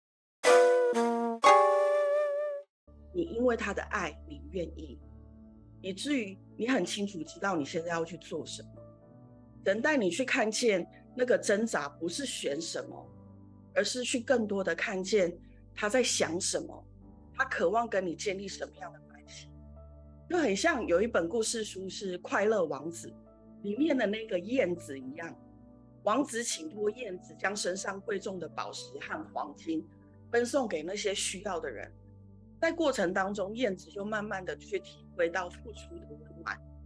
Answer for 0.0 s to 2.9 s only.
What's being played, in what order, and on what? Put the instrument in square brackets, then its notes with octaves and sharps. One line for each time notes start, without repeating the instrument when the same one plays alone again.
[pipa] F4 D5 E5 [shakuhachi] B4
[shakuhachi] A#3
[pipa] G4 G#4 C#6 [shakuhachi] D5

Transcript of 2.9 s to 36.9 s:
你因为他的爱，你愿意，以至于你很清楚知道你现在要去做什么。等待你去看见那个挣扎，不是选什么，而是去更多的看见他在想什么，他渴望跟你建立什么样的。就很像有一本故事书是《快乐王子》里面的那个燕子一样，王子请托燕子将身上贵重的宝石和黄金分送给那些需要的人，在过程当中，燕子就慢慢的去体会到付出的温暖